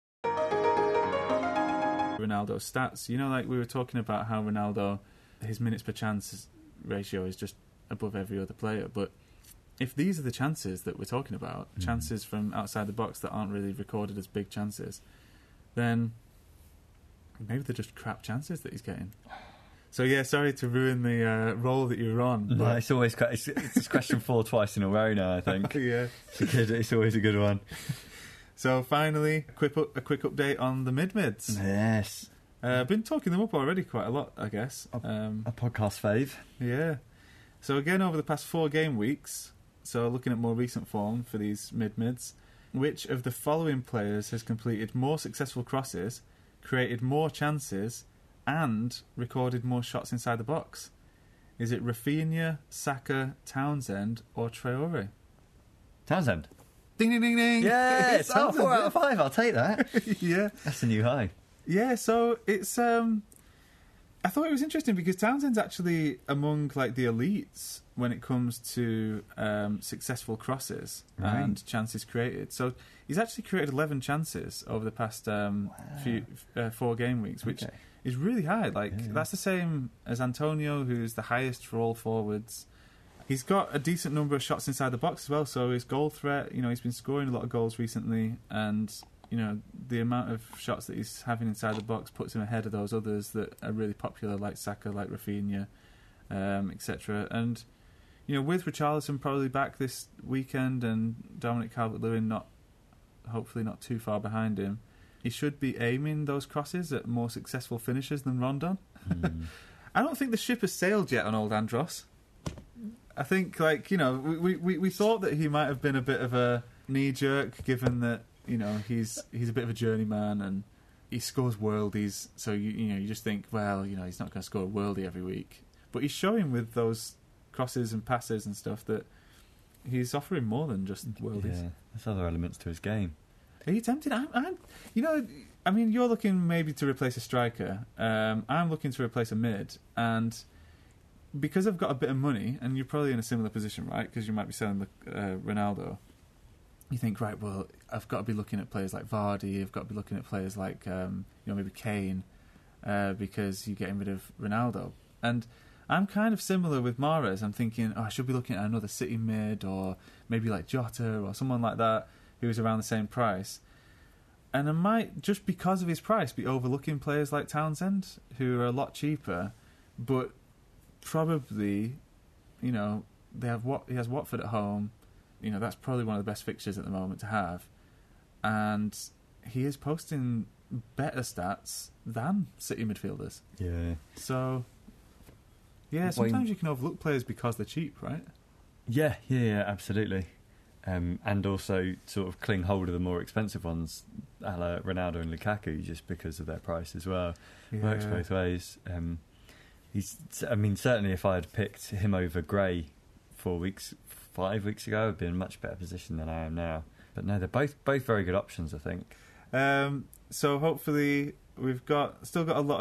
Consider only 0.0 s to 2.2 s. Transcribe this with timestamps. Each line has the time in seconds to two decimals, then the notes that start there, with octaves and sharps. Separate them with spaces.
0.24 G#1 A#4
0.37 D#5
0.51 G#1 G#4
0.64 A#4
0.76 G#1 G#4
0.94 A#4
1.03 F#2
1.12 C#5
1.29 C4 D#5
1.43 F5
1.56 D#4 G#5
1.69 G#5
1.82 D#4 G#5
1.99 G#5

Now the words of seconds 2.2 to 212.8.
Ronaldo's stats. You know, like we were talking about how Ronaldo, his minutes per chance ratio is just above every other player. But if these are the chances that we're talking about, Mhm. chances from outside the box that aren't really recorded as big chances, then maybe they're just crap chances that he's getting. So yeah, sorry to ruin the uh, role that you're on. No, but- it's always it's, it's question four twice in a row now. I think yeah. it's, good, it's always a good one. So finally, a quick up, a quick update on the mid mids. Yes, Uh, I've been talking them up already quite a lot, I guess. Um, a podcast fave. yeah. So again, over the past four game weeks, so looking at more recent form for these mid mids, which of the following players has completed more successful crosses, created more chances, and recorded more shots inside the box? Is it Raphinha, Saka, Townsend, or Traore? Townsend. Ding ding ding ding! Yes, oh, four out of five. I'll take that. yeah. That's a new high. Yeah, so it's um I thought it was interesting because Townsend's actually among like the elites when it comes to um, successful crosses Right. and chances created. So he's actually created 11 chances over the past um, few uh, four game weeks, which Okay. Is really high. Like Yeah, that's the same as Antonio, who's the highest for all forwards. He's got a decent number of shots inside the box as well. So his goal threat, you know, he's been scoring a lot of goals recently, and you know the amount of shots that he's having inside the box puts him ahead of those others that are really popular, like Saka, like Raphinha, um, etc. And you know, with Richarlison probably back this weekend and Dominic Calvert-Lewin not, hopefully not too far behind him, he should be aiming those crosses at more successful finishers than Rondon. Hmm. I don't think the ship has sailed yet on old Andros. I think, like you know, we we, we thought that he might have been a bit of a knee jerk, given that you know he's he's a bit of a journeyman and he scores worldies. So you you know you just think, well, you know, he's not going to score a worldie every week, but he's showing with those crosses and passes and stuff that he's offering more than just worldies. Yeah, there's other elements to his game. Are you tempted? I'm, I'm, you know, I mean, you're looking maybe to replace a striker. Um, I'm looking to replace a mid, and because I've got a bit of money, and you're probably in a similar position, right? Because you might be selling the uh, Ronaldo. You think, right? Well, I've got to be looking at players like Vardy. I've got to be looking at players like, um, you know, maybe Kane, uh, because you're getting rid of Ronaldo. And I'm kind of similar with Mahrez. I'm thinking, oh, I should be looking at another City mid, or maybe like Jota, or someone like that who's around the same price. And I might, just because of his price, be overlooking players like Townsend, who are a lot cheaper, but probably, you know, they have what he has Watford at home. You know, that's probably one of the best fixtures at the moment to have, and he is posting better stats than City midfielders. Yeah. So, yeah, sometimes you can overlook players because they're cheap, right? Yeah, yeah, yeah, absolutely. Um, and also sort of cling hold of the more expensive ones, a la Ronaldo and Lukaku, just because of their price as well. Works both ways. Um, he's, I mean, certainly if I had picked him over Gray four weeks, five weeks ago, I'd be in a much better position than I am now. But no, they're both both very good options, I think. Um, so hopefully we've got still got a lot